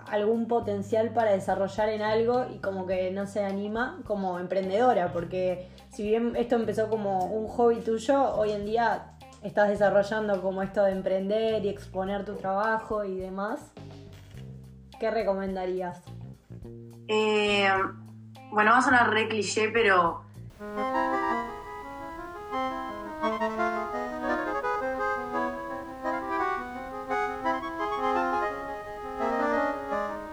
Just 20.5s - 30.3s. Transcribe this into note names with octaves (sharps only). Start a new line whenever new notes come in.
G#3
C4 C6
E4 A#5
G4 B5
A#5
A#3 B5
G#4
G#4
C#4
E4
F4
G#4
C4 C6
E4
G#3
D#4
A3 C#6
C6
A3 A#5
E5
F4 F5
G#4
B3 D#5
D#4
C#5
F4 D5
C#5
G#4 C5
C#5
G#4 B4
C4 C5
G#4 C5
B3
E4 C#5
E4
C4
C4
E4 D#5
F5
G4
G5
F#4 F#5
B3
C4
G#4
G#4 F#5
C4
E4 B5
C6
E4 C#6
G#4 C6
C#6
C4
C6
F4 A5
G#4 G#5
D#5
C#4
G#4
G#4
C4
A#3 E5
D#5
D4 D5
C#4 D#5
G#4
G#3 D5
D#4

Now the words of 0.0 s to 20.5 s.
algún potencial para desarrollar en algo y como que no se anima como emprendedora? Porque si bien esto empezó como un hobby tuyo, hoy en día estás desarrollando como esto de emprender y exponer tu trabajo y demás. ¿Qué recomendarías? Eh, bueno, va a sonar re cliché, pero